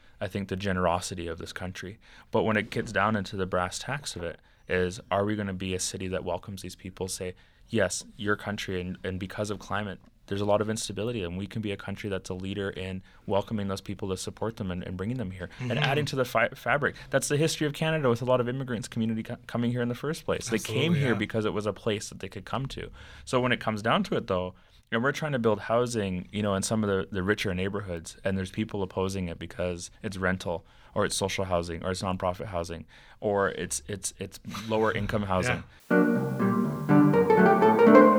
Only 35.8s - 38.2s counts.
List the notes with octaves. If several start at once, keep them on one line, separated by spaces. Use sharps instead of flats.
F#3 A#3 D4
C2
A#2 G3
D2
D3 G3 D4
F#2 A#4
A4
F#3 A3
G4
A2 A4
A#4
A3 D4
C5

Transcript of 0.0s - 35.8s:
I think, the generosity of this country. But when it gets down into the brass tacks of it, is are we going to be a city that welcomes these people? Say, yes, your country, and, and because of climate there's a lot of instability, and we can be a country that's a leader in welcoming those people to support them and, and bringing them here Mm-hmm. and adding to the fi- fabric. That's the history of Canada with a lot of immigrants community co- coming here in the first place. they came Absolutely, here yeah. because it was a place that they could come to. So when it comes down to it, though, and we're trying to build housing, you know, in some of the, the richer neighborhoods, and there's people opposing it because it's rental or it's social housing or it's nonprofit housing or it's it's it's lower income housing.